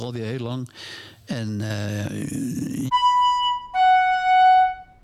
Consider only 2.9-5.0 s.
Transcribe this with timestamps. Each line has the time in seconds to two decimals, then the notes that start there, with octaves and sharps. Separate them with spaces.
2.91 B5
3.73 F#5